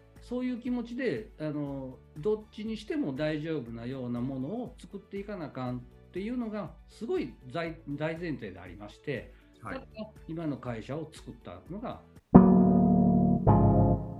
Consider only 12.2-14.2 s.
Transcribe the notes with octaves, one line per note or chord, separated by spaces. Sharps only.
D1 F#3 A#3 B3
A1 G#2 C#3 F3